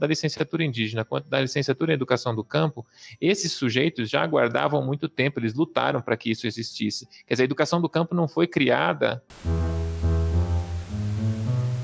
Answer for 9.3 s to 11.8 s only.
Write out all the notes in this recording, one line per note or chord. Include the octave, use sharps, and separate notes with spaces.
E2
E2
F2
G#2
A2
B2